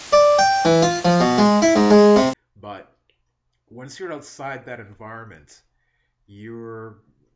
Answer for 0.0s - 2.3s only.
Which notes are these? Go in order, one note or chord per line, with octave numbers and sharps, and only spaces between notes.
D5
G5
E3
F4
F3
B2
G#3
E4
G#2
G#3
C3